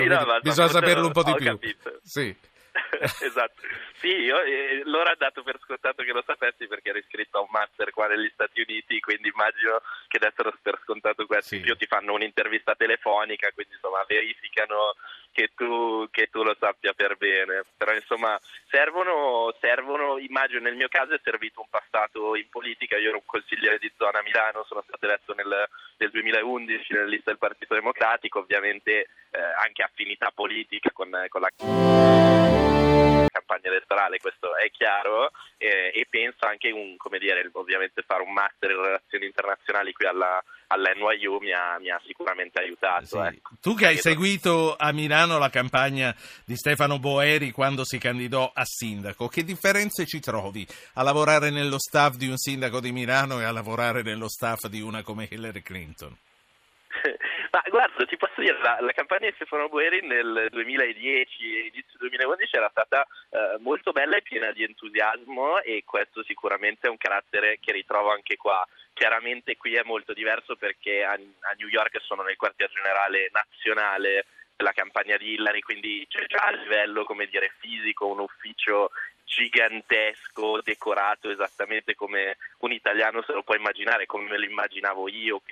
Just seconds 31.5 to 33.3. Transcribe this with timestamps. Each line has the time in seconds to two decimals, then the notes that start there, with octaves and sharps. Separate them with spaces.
31.66 A2 F3 C4 E4 G4
32.51 D2 D3 A3 D4 A4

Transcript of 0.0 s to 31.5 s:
Sì, no, bisogna saperlo un po' di più. Capito. Sì. esatto. Sì, io eh, l'ora dato per scontato che lo sapessi perché ero iscritto a un master qua negli Stati Uniti, quindi immagino che dessero per scontato questo. Sì. Più ti fanno un'intervista telefonica, quindi insomma verificano che tu, che tu, lo sappia per bene. Però insomma servono, servono, immagino nel mio caso è servito un passato in politica, io ero un consigliere di zona a Milano, sono stato eletto nel, nel 2011 nella lista del Partito Democratico, ovviamente eh, anche affinità politica con, con, la